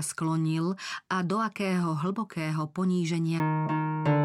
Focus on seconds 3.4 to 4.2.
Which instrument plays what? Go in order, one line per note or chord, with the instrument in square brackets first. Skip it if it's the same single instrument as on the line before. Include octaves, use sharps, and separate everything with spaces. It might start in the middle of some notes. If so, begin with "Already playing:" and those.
Already playing: [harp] D#3
D#3
D3